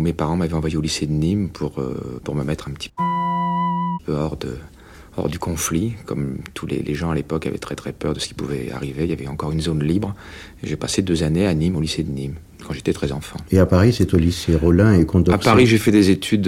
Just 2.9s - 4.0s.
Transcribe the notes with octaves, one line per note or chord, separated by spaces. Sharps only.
F3 B5